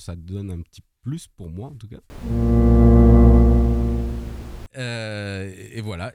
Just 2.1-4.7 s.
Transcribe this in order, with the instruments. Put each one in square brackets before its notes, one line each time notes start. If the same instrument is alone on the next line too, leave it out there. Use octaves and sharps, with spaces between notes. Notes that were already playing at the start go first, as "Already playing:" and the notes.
[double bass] B1 A#2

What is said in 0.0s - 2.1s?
Ça donne un petit plus pour moi en tout cas.